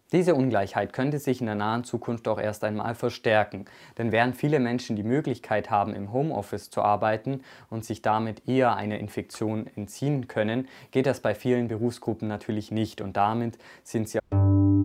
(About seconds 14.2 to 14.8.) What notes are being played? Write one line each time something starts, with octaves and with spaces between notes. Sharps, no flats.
G2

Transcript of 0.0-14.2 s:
Diese Ungleichheit könnte sich in der nahen Zukunft auch erst einmal verstärken, denn während viele Menschen die Möglichkeit haben, im Homeoffice zu arbeiten und sich damit eher einer Infektion entziehen können, geht das bei vielen Berufsgruppen natürlich nicht und damit sind sie